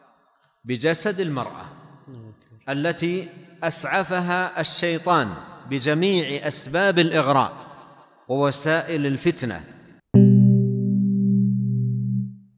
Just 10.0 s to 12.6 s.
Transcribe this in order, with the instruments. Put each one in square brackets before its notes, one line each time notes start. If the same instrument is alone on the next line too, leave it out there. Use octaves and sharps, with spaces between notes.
[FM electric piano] B2 G3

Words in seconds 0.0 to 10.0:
بجسد المرأة التي أسعفها الشيطان بجميع أسباب الإغراء ووسائل الفتنة